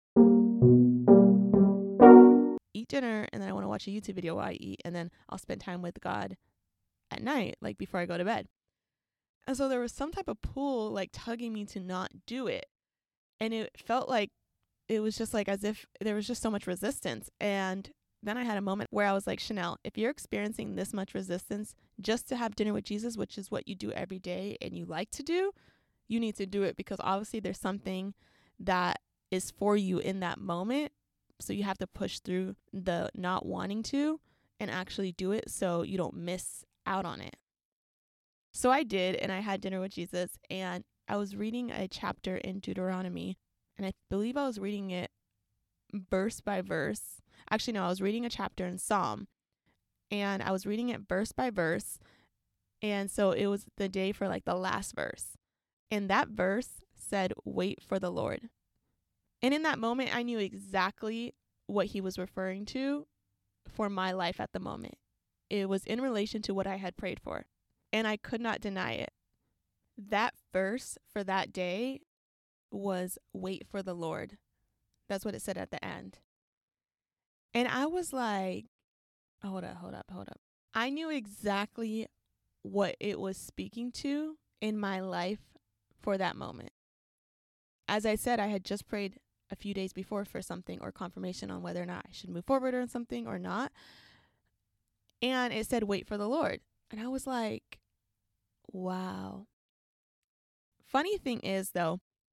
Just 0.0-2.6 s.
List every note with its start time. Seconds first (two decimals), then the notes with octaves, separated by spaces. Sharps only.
0.16 G3 A#3
0.62 B2
1.08 G3 A#3
1.54 G3
2.00 B3 D4 F#4 A#4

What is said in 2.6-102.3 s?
eat dinner and then I want to watch a YouTube video while I eat and then I'll spend time with God at night, like before I go to bed. And so there was some type of pull like tugging me to not do it. And it felt like it was just like as if there was just so much resistance. And then I had a moment where I was like, Chanel, if you're experiencing this much resistance just to have dinner with Jesus, which is what you do every day and you like to do, you need to do it because obviously there's something that is for you in that moment. So you have to push through the not wanting to and actually do it so you don't miss out on it. So I did, and I had dinner with Jesus, and I was reading a chapter in Deuteronomy, and I believe I was reading it verse by verse. Actually, no, I was reading a chapter in Psalm, and I was reading it verse by verse. And so it was the day for like the last verse. And that verse said, Wait for the Lord. And in that moment, I knew exactly what he was referring to for my life at the moment. It was in relation to what I had prayed for, and I could not deny it. That verse for that day was wait for the Lord. That's what it said at the end. And I was like, hold up, hold up, hold up. I knew exactly what it was speaking to in my life for that moment. As I said, I had just prayed a few days before for something or confirmation on whether or not I should move forward on something or not. And it said, wait for the Lord. And I was like, wow. Funny thing is, though,